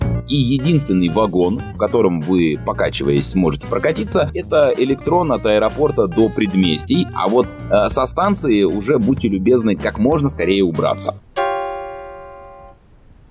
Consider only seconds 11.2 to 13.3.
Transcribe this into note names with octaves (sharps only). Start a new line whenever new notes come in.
F4 G4 C#5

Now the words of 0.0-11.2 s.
И единственный вагон, в котором вы, покачиваясь, сможете прокатиться, это электрон от аэропорта до предместий, а вот э, со станции уже, будьте любезны, как можно скорее убраться.